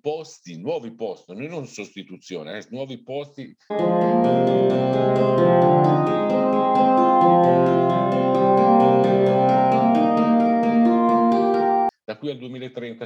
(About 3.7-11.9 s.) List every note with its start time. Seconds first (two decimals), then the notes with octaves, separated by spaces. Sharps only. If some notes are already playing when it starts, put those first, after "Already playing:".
Already playing: G#3 D4
3.79 F3
4.01 A#3
4.24 C3
4.47 G3
4.70 C3
4.93 G#3
5.16 C4
5.38 F3
5.62 D3
5.84 D#4
6.07 G#3
6.30 C4
6.53 G#3
6.75 C4
6.97 F4
7.21 F3
7.43 C3
7.66 F4
7.90 G3
8.12 C4
8.34 G3
8.57 A#3
8.80 C3
9.04 G3
9.26 C3
9.49 A#4
9.72 A#3
9.95 D#4
10.17 A#3
10.40 A#4
10.63 A#3
10.85 F4
11.09 A#3
11.32 G4
11.54 A#4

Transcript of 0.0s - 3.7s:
posti, nuovi posti, non sostituzione, eh, nuovi posti,